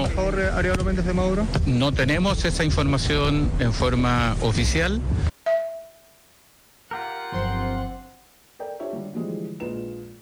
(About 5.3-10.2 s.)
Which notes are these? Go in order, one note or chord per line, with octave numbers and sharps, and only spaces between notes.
E5
F4 G4 A#4 F#5
G1 G2 F3 F#3 C4 C6
A4 A#4 D5 G5
D4 F4 G4 C#5 E5
D3 G3
D3 E3 F3 G3 G#3
A#1 A#2 G#3 F4 B4 E7